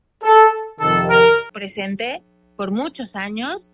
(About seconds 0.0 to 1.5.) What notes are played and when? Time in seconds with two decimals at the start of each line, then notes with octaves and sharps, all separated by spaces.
0.23 A4
0.80 F2 C3 D#3 A4
1.09 A#4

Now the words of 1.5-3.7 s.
presente por muchos años